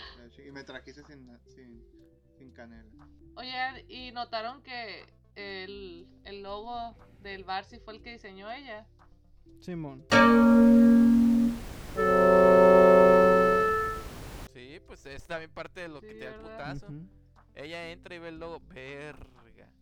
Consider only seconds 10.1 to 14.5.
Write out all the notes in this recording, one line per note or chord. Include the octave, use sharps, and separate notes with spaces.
A#3 C#4 D5
C3 F#3 A4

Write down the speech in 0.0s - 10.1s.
Y, y me trajiste sin, sin, sin canela. Oye, ¿y notaron que el, el logo del bar sí fue el que diseñó ella? Simón.